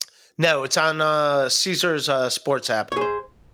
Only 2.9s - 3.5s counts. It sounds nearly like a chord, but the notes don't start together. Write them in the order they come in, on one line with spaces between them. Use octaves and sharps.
C#5 G#4 C5